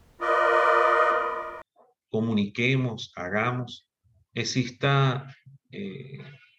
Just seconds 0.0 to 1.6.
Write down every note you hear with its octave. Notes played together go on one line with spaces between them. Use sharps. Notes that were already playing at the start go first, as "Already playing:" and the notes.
F4 A#4 B4 D5 D#5